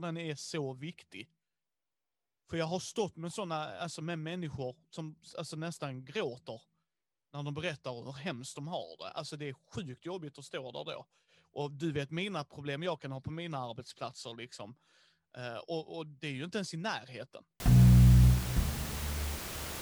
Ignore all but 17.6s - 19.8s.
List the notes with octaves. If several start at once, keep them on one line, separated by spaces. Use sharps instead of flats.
B1
D2